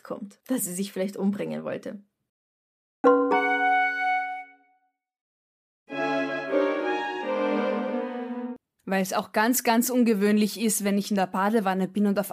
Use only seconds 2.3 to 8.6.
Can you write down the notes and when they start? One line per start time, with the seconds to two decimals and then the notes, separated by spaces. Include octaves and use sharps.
3.04 C#4 B4 C6
3.31 G#4 F#5 A#5
5.91 D3 C#4 F4 E5 G#5
6.49 D4 D#4 G4 A#4 C5 C#5
6.84 F#4 G#5 A#5
7.21 G#3 B3 D4 A#4 C5
7.90 A#3 B3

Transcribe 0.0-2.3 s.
kommt, dass sie sich vielleicht umbringen wollte.